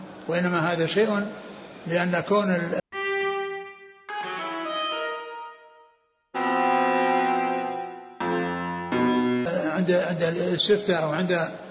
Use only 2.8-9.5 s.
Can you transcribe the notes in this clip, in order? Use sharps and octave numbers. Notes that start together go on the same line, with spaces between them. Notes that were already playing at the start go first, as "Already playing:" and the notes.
G4
G#4
F#3
E4
D#5
A#4
B2 F3 C4
F2
B2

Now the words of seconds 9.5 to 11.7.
عند عند السفتة أو عند